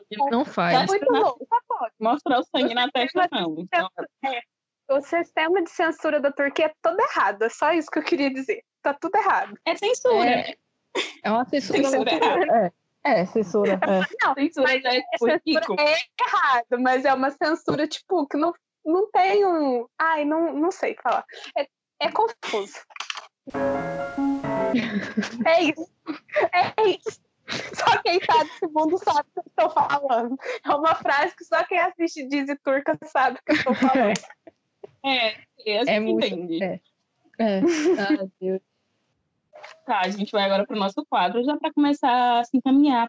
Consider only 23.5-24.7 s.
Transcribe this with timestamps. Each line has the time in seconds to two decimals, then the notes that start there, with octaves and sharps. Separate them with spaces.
23.54 B1 F2 G#3 C#5
23.75 E2 F5
23.99 F5 F6
24.17 C#4
24.44 C#2 A3 E5 A#5
24.57 G3 C4 A4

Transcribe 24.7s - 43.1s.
É isso. É isso. Só quem tá nesse mundo sabe o que eu estou falando. É uma frase que só quem assiste Dizzy Turca sabe o que eu estou falando. É, é, a É muito. entende. É. É. Ah, Deus. Tá, a gente vai agora para o nosso quadro, já para começar a se encaminhar